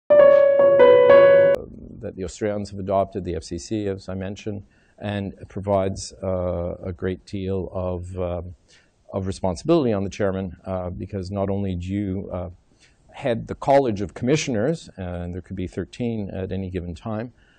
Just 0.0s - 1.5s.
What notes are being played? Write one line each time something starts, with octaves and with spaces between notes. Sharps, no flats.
D5
C#5
C#5
B4
C#5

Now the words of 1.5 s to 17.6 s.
that the Australians have adopted, the FCC, as I mentioned, and it provides a great deal of, um, of responsibility on the chairman because not only do you head the College of Commissioners, and there could be 13 at any given time, uh,